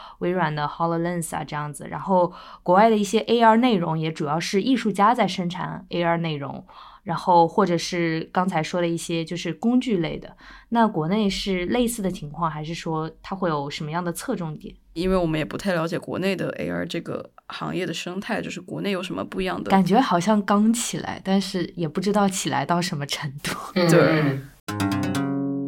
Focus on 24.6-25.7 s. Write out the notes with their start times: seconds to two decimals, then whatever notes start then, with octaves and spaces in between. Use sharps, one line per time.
24.68 G#2
24.80 G2
24.91 C3
25.03 F#3
25.15 C#3